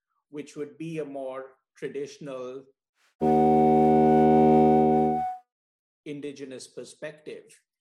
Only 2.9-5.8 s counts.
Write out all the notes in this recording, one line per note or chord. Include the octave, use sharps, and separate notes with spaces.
D#2 F#5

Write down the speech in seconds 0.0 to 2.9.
which would be a more traditional